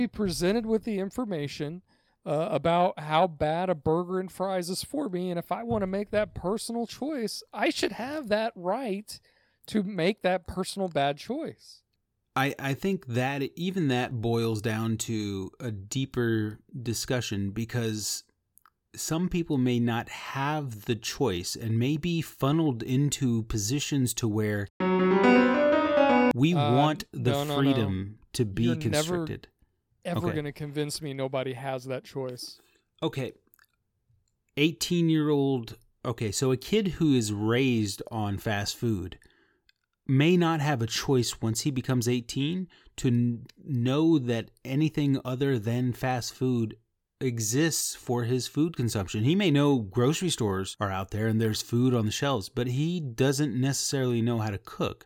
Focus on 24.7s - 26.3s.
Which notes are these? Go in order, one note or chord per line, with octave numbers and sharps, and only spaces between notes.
F#3
F#3
G3
B3
C4
D4
D#4
D4
C#4
B3